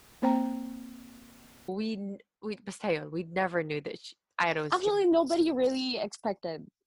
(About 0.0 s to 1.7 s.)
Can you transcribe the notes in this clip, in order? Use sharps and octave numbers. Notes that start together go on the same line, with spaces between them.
A#3 C4 C5 G5 A#5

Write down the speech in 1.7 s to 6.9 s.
We we we never knew that she, Ira was. Actually, nobody really expected.